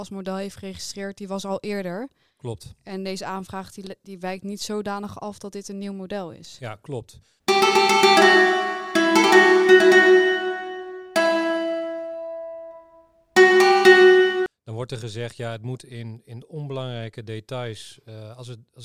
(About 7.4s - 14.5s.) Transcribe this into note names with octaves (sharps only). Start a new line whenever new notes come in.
G4
A4
G4
A4
G4
E4
F#4
E4
A4
G4
F#4
F#4
E4
F#4
E4
F#4
G4
F#4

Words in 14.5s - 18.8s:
Dan wordt er gezegd, ja, het moet in, in onbelangrijke details, uh, als, het, als